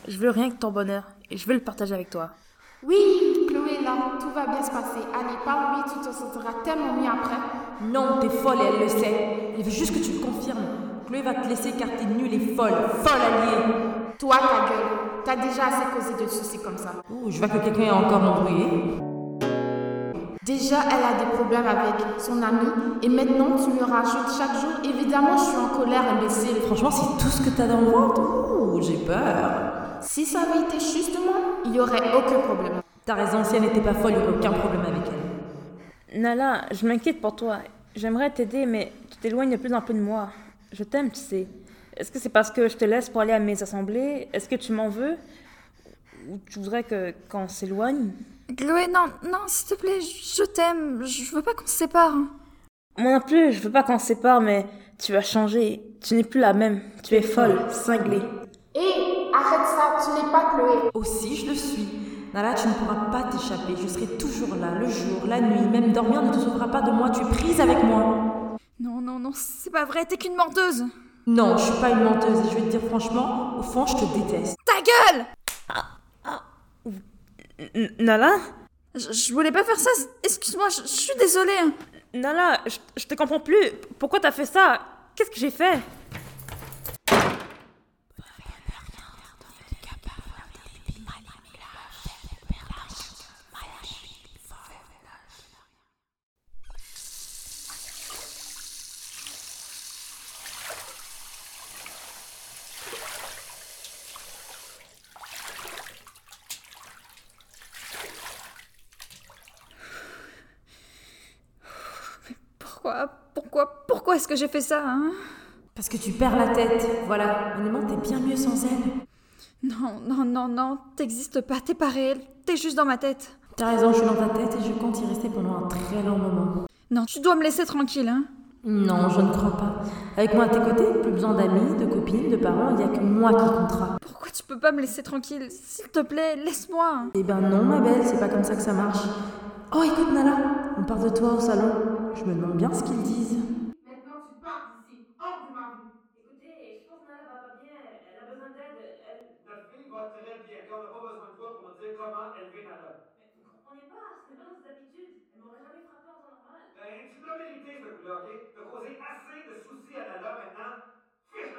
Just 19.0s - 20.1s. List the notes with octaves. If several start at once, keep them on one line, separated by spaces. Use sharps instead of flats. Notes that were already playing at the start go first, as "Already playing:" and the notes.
Already playing: D3 F#3 A3
B2 G#3 C#4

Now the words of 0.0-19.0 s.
Je veux rien que ton bonheur. Et je veux le partager avec toi. Oui, Chloé, là, tout va bien se passer. Allez, parle-lui, tu te sentiras tellement mieux après. Non, t'es folle et elle le sait. Elle veut juste que tu le confirmes. Chloé va te laisser car t'es nulle et folle. Folle alliée. Toi, ta gueule, t'as déjà assez causé de soucis comme ça. Oh, je vois que quelqu'un est encore embrouillé.